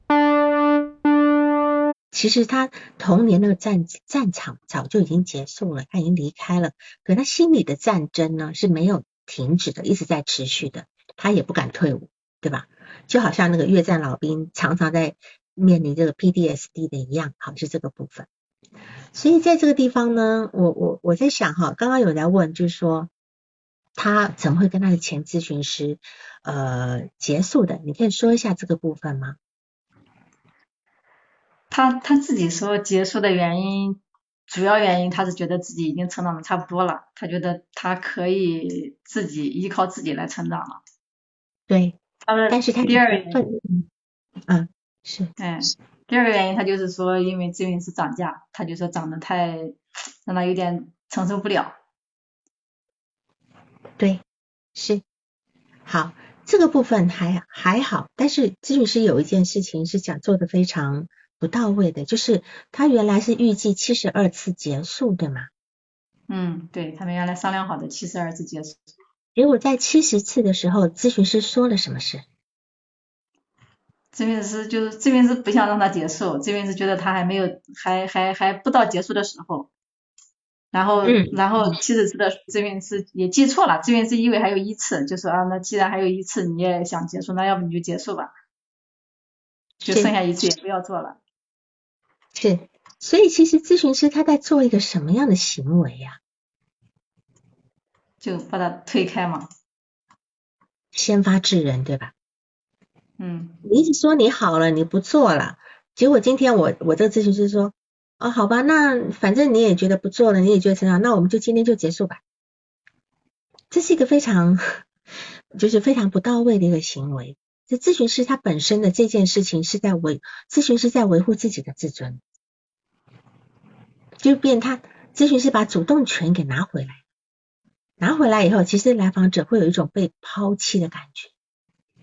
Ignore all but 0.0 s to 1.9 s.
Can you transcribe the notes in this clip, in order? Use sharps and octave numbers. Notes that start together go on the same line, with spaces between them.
D4
D4